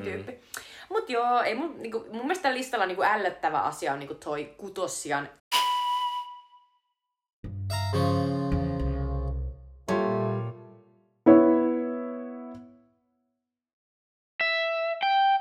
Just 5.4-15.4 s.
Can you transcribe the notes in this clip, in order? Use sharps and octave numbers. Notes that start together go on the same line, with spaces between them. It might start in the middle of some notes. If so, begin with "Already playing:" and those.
B5
G2
E5 F5 A#5
C#3 F3 C#4
E2
C2
A#2 G3 A3 F4 G4 C#5
B3 E4 C#5
E5
G5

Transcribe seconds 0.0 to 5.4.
tyyppi. Mut joo, ei mun, niinku, mun mielestä listalla niinku ällöttävä asia on niinku toi kutossian